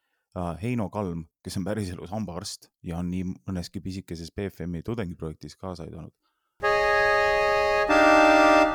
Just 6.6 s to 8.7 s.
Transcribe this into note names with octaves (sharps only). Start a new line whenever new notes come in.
G#4 C#5 D#5
D4 D#4 G4 F5 A5